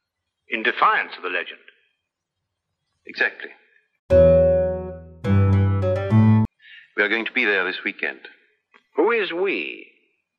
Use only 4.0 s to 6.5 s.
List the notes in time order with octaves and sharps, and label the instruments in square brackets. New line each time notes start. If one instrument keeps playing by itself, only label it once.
[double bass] E2 [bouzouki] F#3
[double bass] G2 [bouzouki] E3
[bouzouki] E3
F#3
G3
[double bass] A2 [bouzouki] A3